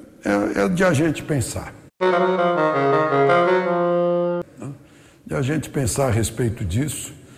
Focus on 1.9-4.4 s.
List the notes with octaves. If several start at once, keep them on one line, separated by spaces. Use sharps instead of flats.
F#3
F3
F#3
F3
D#3
C#3
D#3
C#3
F3
F#3
F3